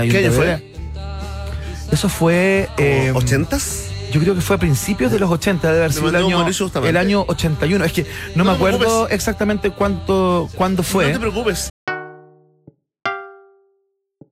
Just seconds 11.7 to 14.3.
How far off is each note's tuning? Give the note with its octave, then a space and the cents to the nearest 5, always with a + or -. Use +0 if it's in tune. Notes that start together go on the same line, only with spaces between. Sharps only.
D#3 -35 F#4 +0
G4 +0 F5 -10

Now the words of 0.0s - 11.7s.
Hay ¿Qué año DVD. Eso fue. eh, ¿80s? Yo creo que fue a principios de los 80, debe haber sido el año, el año 81. Es que no, No me acuerdo exactamente cuánto, cuándo fue. No te preocupes.